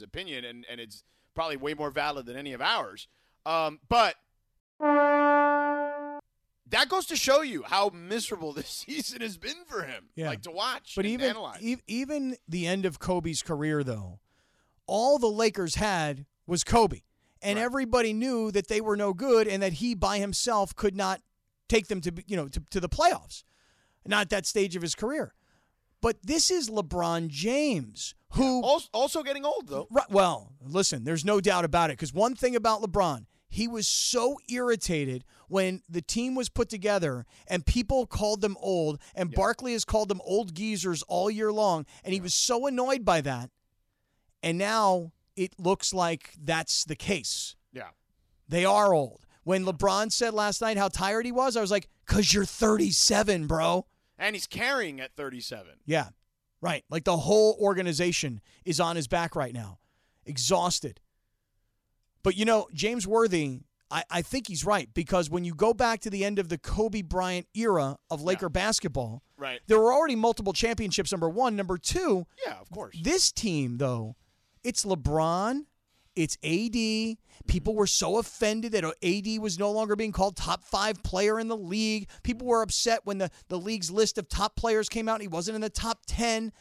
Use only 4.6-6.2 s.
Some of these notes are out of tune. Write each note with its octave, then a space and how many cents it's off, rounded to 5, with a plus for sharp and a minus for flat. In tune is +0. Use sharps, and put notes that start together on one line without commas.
D4 -20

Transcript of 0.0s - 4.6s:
opinion, and and it's probably way more valid than any of ours. Um, but